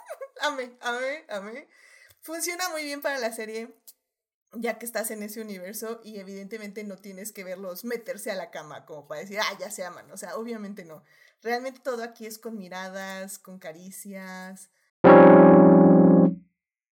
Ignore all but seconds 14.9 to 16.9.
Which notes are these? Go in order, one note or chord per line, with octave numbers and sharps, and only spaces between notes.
F3 G3 C4 C#4 D#4 C#5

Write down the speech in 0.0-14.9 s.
amé, amé, amé. Funciona muy bien para la serie, ya que estás en ese universo y evidentemente no tienes que verlos meterse a la cama como para decir, ah, ya se aman. O sea, obviamente no. Realmente todo aquí es con miradas, con caricias,